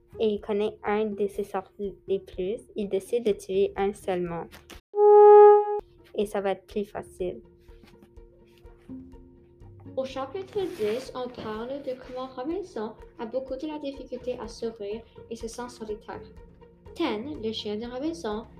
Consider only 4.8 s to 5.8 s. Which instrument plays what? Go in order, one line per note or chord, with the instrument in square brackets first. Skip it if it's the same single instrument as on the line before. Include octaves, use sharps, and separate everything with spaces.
[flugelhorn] G#4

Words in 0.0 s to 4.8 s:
et il connaît un de ces sortes les plus, il décide de tuer un seulement.